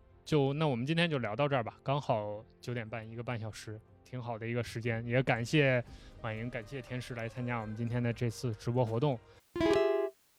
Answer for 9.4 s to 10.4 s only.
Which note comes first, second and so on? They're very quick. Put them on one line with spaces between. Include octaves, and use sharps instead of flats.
F4 E4 G#4 G4 E5